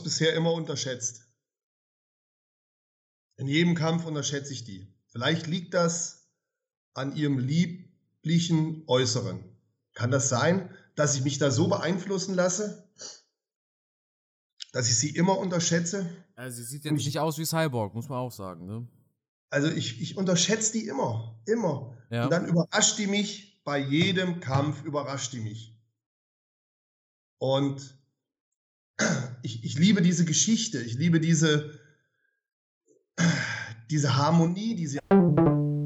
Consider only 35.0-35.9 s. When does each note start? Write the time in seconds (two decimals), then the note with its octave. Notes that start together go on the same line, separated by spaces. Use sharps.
35.11 G3
35.20 F3
35.28 D3
35.37 E3
35.46 D3